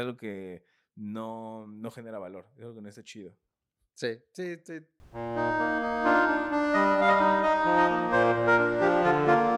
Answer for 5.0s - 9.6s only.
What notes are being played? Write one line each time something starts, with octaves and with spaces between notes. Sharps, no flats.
A#2
D#4
A#3
D#4
D4 F4
D4
D4
G3 D#5
G3 F5
D#5
D#4
D#4 D#5
F3
D#5
A#3
A#2 C5
A#2
A#4
D4
F3 G4
D3 F4
A#3 F4